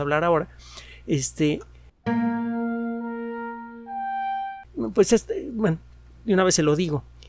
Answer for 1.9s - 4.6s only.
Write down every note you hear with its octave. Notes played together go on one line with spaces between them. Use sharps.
A#3 F5
A#4
G5